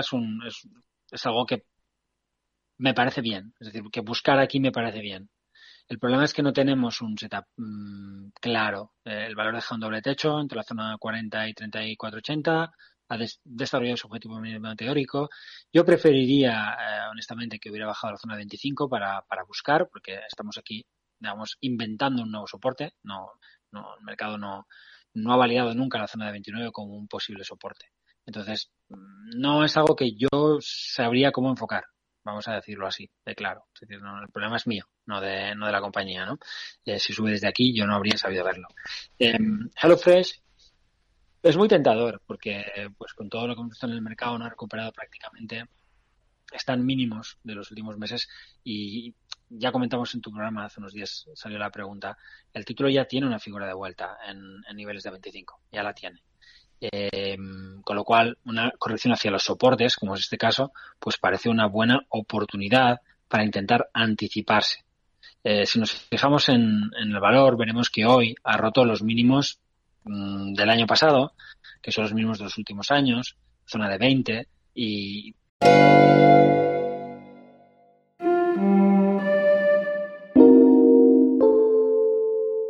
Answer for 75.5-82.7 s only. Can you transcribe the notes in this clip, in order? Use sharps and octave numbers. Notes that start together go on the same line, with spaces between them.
G1 C#4 B4 F5
F4
G3
D5
C4 D#4 E4 F#4 A#4
A4 C5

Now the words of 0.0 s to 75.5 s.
es, un, es, es algo que me parece bien, es decir, que buscar aquí me parece bien. El problema es que no tenemos un setup mm, claro. Eh, el valor deja un doble techo entre la zona 40 y 34,80, ha des- desarrollado su objetivo mínimo teórico. Yo preferiría, eh, honestamente, que hubiera bajado a la zona 25 para, para buscar, porque estamos aquí, digamos, inventando un nuevo soporte. No, no, el mercado no, no ha validado nunca la zona de 29 como un posible soporte. Entonces, no es algo que yo sabría cómo enfocar. vamos a decirlo así, de claro. Es decir, no, el problema es mío, no de, no de la compañía, ¿no? Eh, si sube desde aquí, yo no habría sabido verlo. Eh, HelloFresh es muy tentador porque, pues con todo lo que hemos visto en el mercado, no ha recuperado prácticamente están mínimos de los últimos meses y ya comentamos en tu programa hace unos días salió la pregunta el título ya tiene una figura de vuelta en, niveles de 25 ya la tiene eh, con lo cual una corrección hacia los soportes como es este caso pues parece una buena oportunidad para intentar anticiparse eh, si nos fijamos en, el valor veremos que hoy ha roto los mínimos mm, del año pasado que son los mínimos de los últimos años zona de 20 y